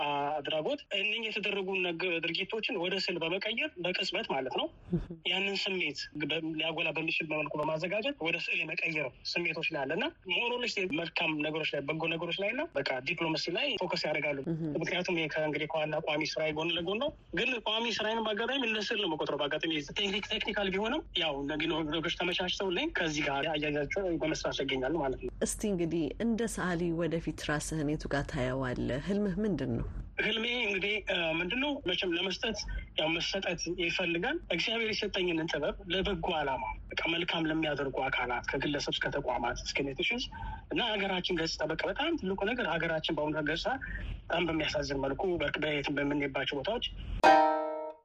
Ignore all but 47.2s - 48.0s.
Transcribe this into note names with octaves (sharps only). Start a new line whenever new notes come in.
D#4 E4 A4 A#4 G5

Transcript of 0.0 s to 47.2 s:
አድራጎት እነኝ የተደረጉ ድርጊቶችን ወደ ስዕል በመቀየር በቅጽበት ማለት ነው ያንን ስሜት ሊያጎላ በሚችል መልኩ በማዘጋጀት ወደ ስዕል የመቀየር ስሜቶች ላይ አለ እና more or less መልካም ነገሮች ላይ በጎ ነገሮች ላይ እና በቃ ዲፕሎማሲ ላይ focus ያደርጋሉ። ምክንያቱም ከእንግዲህ ከዋና ቋሚ ስራ ጎን ለጎን ነው። ግን ቋሚ ስራዬን በአጋጣሚ ለስዕል ነው የምቆጥረው። በአጋጣሚ technical ቢሆንም ያው ነገሮች ተመቻችተው ላይ ከዚህ ጋር አያያቸው በመስራት ይገኛሉ ማለት ነው። እስቲ እንግዲህ እንደ ሰዓሊ ወደፊት ራስህን የቱ ጋር ታየዋለህ? ህልምህ ምንድን ነው? ህልሜ እንግዲህ ምንድን ነው መቼም ለመስጠት ያው መሰጠት ይፈልጋል። እግዚአብሔር የሰጠኝን ጥበብ ለበጎ ዓላማ በቃ መልካም ለሚያደርጉ አካላት ከግለሰብ እስከ ተቋማት እስከ nations እና ሀገራችን ገጽታ በቃ በጣም ትልቁ ነገር ሀገራችን በአሁኑ ገጽታ በጣም በሚያሳዝን መልኩ በየትም በምንሄባቸው ቦታዎች